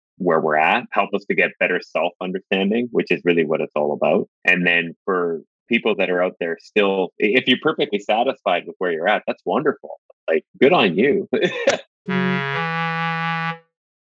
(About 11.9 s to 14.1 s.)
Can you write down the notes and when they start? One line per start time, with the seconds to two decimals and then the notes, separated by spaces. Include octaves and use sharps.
12.08 C#3 F#3
12.54 E3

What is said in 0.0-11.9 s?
where we're at, help us to get better self understanding, which is really what it's all about. And then for people that are out there still, if you're perfectly satisfied with where you're at, that's wonderful like good on you.